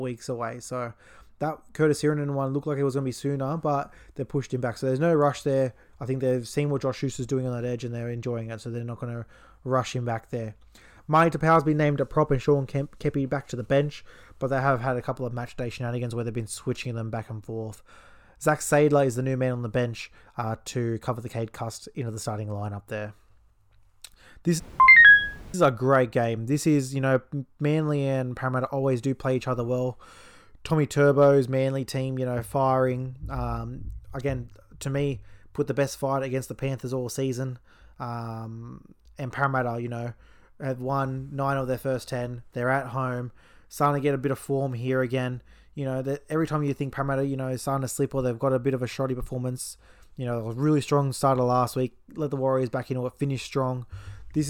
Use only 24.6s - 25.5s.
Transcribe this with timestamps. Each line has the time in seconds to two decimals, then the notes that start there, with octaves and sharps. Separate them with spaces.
24.80 C6
24.88 C7
24.96 A#6
25.05 G#6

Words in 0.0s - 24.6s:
weeks away. So that Curtis Sironen one looked like it was going to be sooner, but they pushed him back. So there's no rush there. I think they've seen what Josh Schuster's doing on that edge and they're enjoying it, so they're not going to rush him back there. Marty Tapau's been named a prop and Sean Kemp Keppie back to the bench, but they have had a couple of match day shenanigans where they've been switching them back and forth. Zach Sadler is the new man on the bench uh, to cover the Cade Cust into the starting lineup there. This